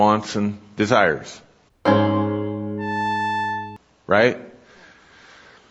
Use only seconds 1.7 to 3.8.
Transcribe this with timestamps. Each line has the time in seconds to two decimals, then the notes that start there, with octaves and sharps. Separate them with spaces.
1.85 G#2 G#3 C#4 C5
2.81 A5